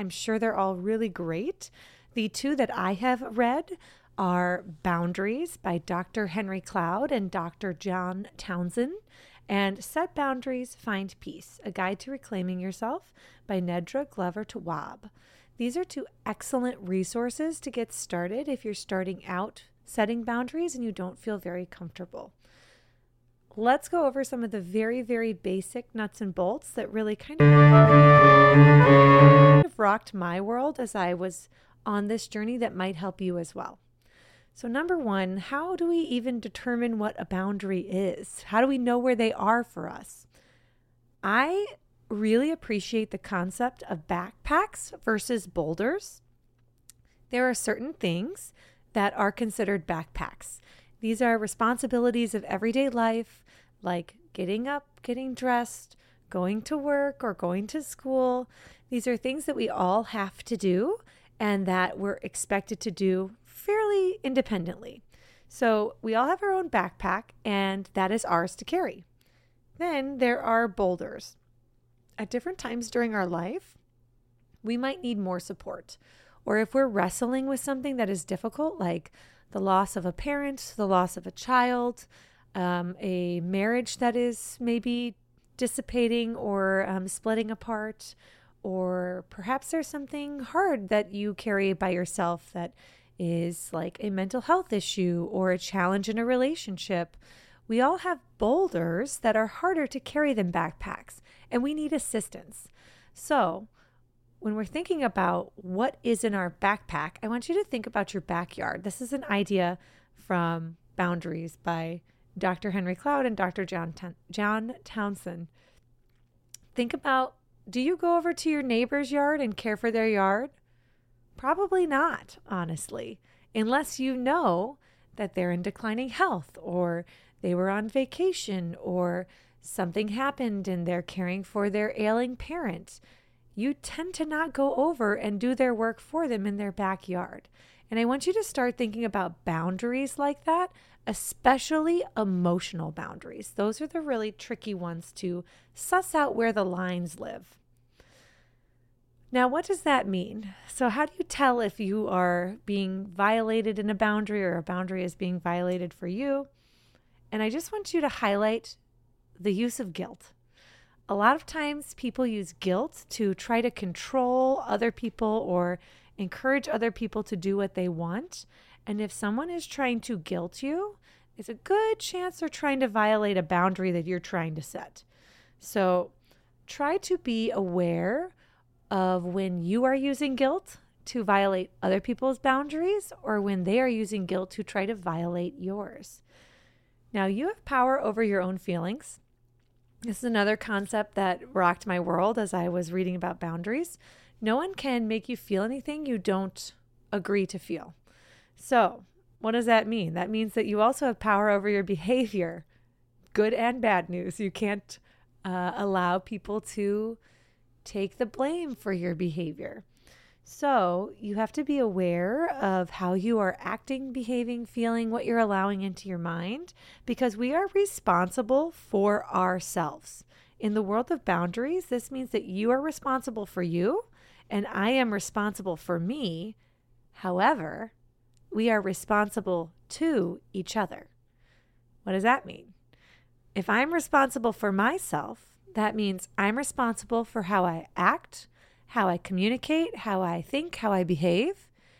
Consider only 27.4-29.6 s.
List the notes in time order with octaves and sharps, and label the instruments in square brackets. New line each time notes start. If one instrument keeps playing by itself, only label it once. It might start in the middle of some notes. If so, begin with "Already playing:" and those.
Already playing: [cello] D3
[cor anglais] D5
E5
[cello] D3 [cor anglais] D5
[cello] C#3
D3
[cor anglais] B4
[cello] C#3 [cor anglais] C#5
[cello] D3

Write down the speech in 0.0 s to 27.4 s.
I'm sure they're all really great. The two that I have read are Boundaries by Dr. Henry Cloud and Dr. John Townsend, and Set Boundaries, Find Peace A Guide to Reclaiming Yourself by Nedra Glover Tawwab. These are two excellent resources to get started if you're starting out setting boundaries and you don't feel very comfortable let's go over some of the very, very basic nuts and bolts that really kind